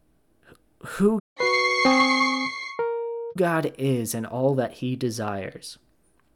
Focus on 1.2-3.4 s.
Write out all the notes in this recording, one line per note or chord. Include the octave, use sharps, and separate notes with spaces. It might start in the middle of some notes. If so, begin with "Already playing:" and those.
F#4 B4 C#6 C7
C4 G#5 D#6
A#4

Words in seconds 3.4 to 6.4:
God is and all that He desires,